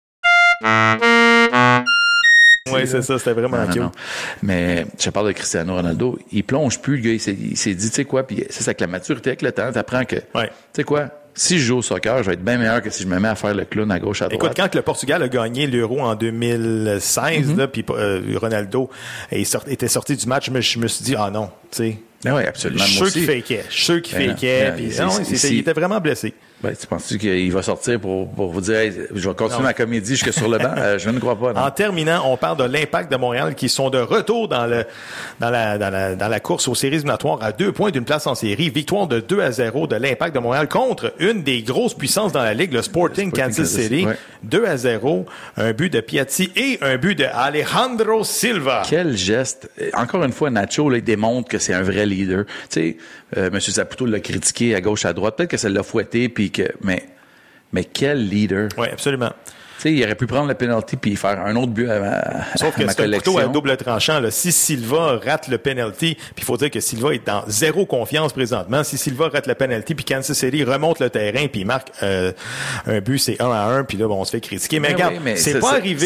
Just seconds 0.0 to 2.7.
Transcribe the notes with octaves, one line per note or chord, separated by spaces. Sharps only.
F5
A2
A#3
B2
F6
A#6